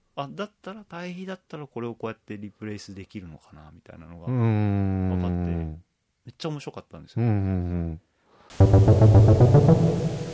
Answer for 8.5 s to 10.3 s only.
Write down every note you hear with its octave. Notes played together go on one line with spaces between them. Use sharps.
G2
G2
A2
A2
G2
A2
B2
D3
E3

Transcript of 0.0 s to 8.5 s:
あだったら対比だったらこれをこうやってリプレイスできるのかなみたいなのが、分かってっちゃ面白かったんですよ、